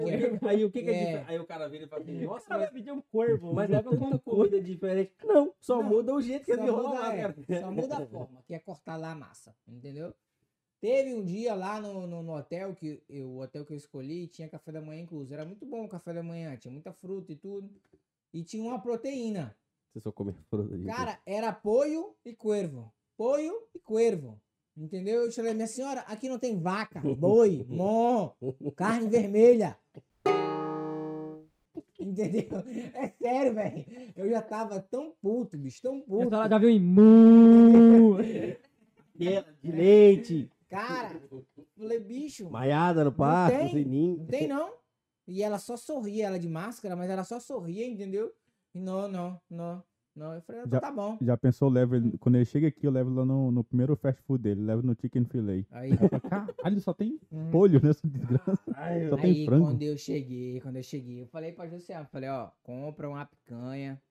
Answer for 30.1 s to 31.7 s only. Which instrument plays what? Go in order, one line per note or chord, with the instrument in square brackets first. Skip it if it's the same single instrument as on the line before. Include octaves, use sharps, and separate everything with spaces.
[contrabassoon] D#3 [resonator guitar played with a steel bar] F#3 G#4 [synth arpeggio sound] G4 F#5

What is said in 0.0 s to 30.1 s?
Que é- Aí, aí o que, que é, É. Aí o cara vira e fala assim, nossa, Cara, mas, pediu um corvo. mas é tanta comida diferente. Não, só Não, muda o jeito que ele rola, é, cara. só muda a forma, que é cortar lá a massa, entendeu? Teve um dia lá no, no, no hotel, que eu, o hotel que eu escolhi, tinha café da manhã incluso. Era muito bom o café da manhã, tinha muita fruta e tudo. E tinha uma proteína. Você só come fruta. Cara, era pollo e cuervo. Pollo e cuervo. Entendeu? Eu falei, minha senhora, aqui não tem vaca, boi, mó, carne vermelha.